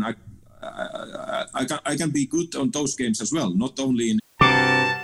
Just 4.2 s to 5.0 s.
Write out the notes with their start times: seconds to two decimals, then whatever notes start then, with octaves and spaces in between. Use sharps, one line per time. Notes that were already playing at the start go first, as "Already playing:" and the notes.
4.41 G2 C3 F#4 A5 A#5 D6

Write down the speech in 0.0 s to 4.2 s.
I, I, I, can, I can be good on those games as well, not only in,